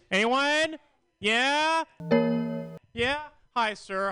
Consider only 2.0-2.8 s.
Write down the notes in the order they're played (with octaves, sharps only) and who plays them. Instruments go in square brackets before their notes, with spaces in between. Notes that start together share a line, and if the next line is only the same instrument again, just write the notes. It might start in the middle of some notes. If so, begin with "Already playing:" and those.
Already playing: [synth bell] E3
A#3 A#4 C#5